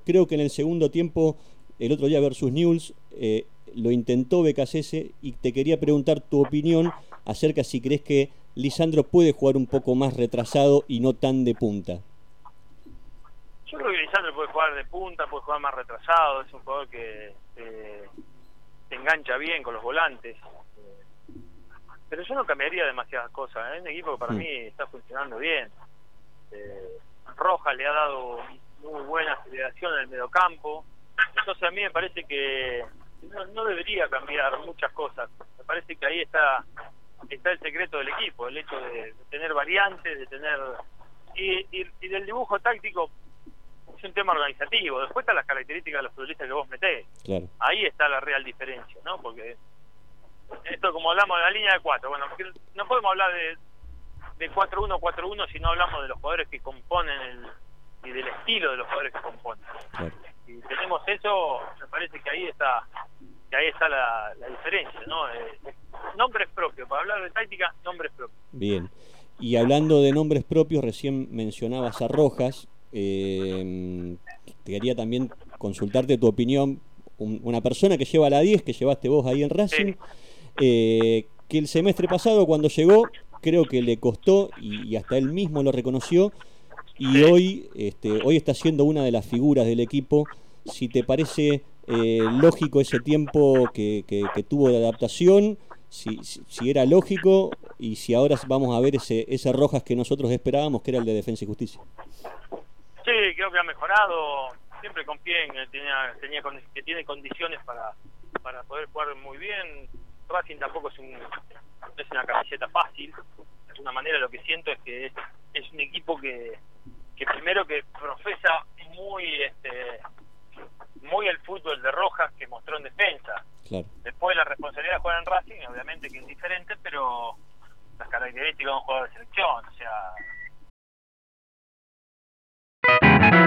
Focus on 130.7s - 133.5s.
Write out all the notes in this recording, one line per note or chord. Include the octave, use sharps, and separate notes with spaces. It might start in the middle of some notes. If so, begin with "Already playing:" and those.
B4 D#5
E2 C#3 F#3 G#3 G4 B4
F#2 A2 A3 G#5
F3 F#3 E4 B4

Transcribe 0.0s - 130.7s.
Creo que en el segundo tiempo, el otro día versus News, eh, lo intentó BKCS y te quería preguntar tu opinión acerca si crees que Lisandro puede jugar un poco más retrasado y no tan de punta. Yo creo que Lisandro puede jugar de punta, puede jugar más retrasado, es un jugador que, engancha bien con los volantes. Pero yo no cambiaría demasiadas cosas. Es un equipo que para Mm. mí está funcionando bien. Eh, Roja le ha dado muy buena aceleración en el mediocampo. Entonces a mí me parece que no, no debería cambiar muchas cosas. Me parece que ahí está está el secreto del equipo, el hecho de, de tener variantes, de tener... Y, y, y del dibujo táctico es un tema organizativo. Después están las características de los futbolistas que vos metés. Claro. Ahí está la real diferencia, ¿no? Porque esto como hablamos de la línea de cuatro, bueno, no podemos hablar de, de 4-1, 4-1 si no hablamos de los jugadores que componen el, y del estilo de los jugadores que componen. Claro. Si tenemos eso, me parece que ahí está que ahí está la, la diferencia, ¿no? Eh, nombres propios, para hablar de táctica, nombres propios. Bien. Y hablando de nombres propios, recién mencionabas a Rojas. Eh, te quería también consultarte tu opinión. Un- una persona que lleva la 10, que llevaste vos ahí en Racing, eh, que el semestre pasado cuando llegó, creo que le costó y, y hasta él mismo lo reconoció. Y hoy, este, hoy está siendo una de las figuras del equipo. Si te parece eh, lógico ese tiempo que, que- que tuvo de adaptación, si, si, si era lógico y si ahora vamos a ver ese, ese Rojas que nosotros esperábamos, que era el de Defensa y Justicia. Sí, creo que ha mejorado. Siempre confié en que tenía, tenía que tiene condiciones para, para poder jugar muy bien. Racing tampoco es, un, es una camiseta fácil. De alguna manera lo que siento es que es, es un equipo que, que primero que profesa muy este muy el fútbol de Rojas que mostró en defensa. Claro. Después la responsabilidad de jugar en Racing, obviamente que es diferente, pero las características de un jugador de selección, o sea,